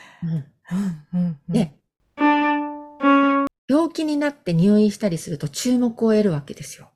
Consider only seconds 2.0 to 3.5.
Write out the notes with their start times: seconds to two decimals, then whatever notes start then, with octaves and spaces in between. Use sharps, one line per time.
2.19 D4
3.02 C#4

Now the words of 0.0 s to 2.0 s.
うんあ。うん、うん。うん、で、